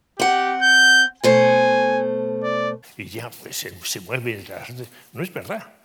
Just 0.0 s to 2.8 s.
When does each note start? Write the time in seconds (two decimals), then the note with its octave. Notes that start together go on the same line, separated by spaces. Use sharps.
0.20 C4 G4 F#5
0.62 G6
1.24 B2 A3 C5 G#5
2.44 D5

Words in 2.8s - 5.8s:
y ya pues se, se mueve en las artes. No es verdad.